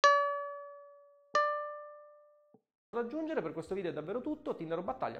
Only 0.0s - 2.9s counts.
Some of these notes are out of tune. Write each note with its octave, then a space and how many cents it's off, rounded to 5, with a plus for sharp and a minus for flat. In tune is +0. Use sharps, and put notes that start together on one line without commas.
D5 -45
D5 +15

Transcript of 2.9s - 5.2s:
da aggiungere, per questo video è davvero tutto, Tinder Battaglia